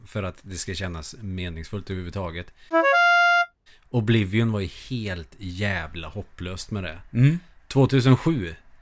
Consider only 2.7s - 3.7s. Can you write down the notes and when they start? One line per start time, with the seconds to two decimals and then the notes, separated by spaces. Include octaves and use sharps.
2.73 E4
2.83 C#5
2.93 F5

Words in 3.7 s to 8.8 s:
Oblivion var ju helt jävla hopplöst med det. Mm. 2007